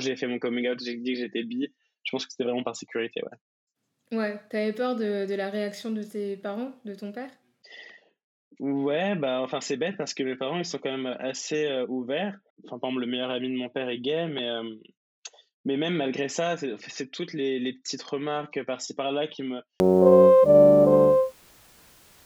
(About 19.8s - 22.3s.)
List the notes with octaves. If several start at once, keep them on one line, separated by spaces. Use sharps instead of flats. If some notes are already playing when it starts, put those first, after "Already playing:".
Already playing: F#2 F#3
C5
D2 D3 G3 D5
C5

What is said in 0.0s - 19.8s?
j'ai fait mon coming out, j'ai dit que j'étais bi. Je pense que c'était vraiment par sécurité, ouais. T'avais peur de la réaction de tes parents, de ton père? Ouais, bah, enfin, c'est bête parce que mes parents, ils sont quand même assez euh, ouverts. Enfin, par exemple, le meilleur ami de mon père est gay, mais, euh, mais même malgré ça, c'est toutes les, les, petites remarques par-ci par-là qui me,